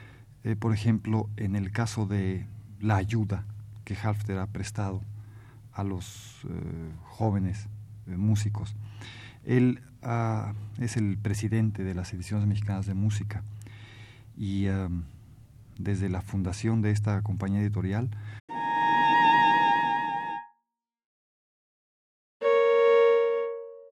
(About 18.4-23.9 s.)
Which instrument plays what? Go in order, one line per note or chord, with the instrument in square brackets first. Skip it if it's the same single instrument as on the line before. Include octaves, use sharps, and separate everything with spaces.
[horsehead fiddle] G#5 A#5
[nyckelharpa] A#4 C#5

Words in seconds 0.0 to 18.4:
eh, por ejemplo, en el caso de la ayuda que Halfter ha prestado a los eh, jóvenes eh, músicos. Él ah, es el presidente de las ediciones mexicanas de música y desde la fundación de esta compañía editorial,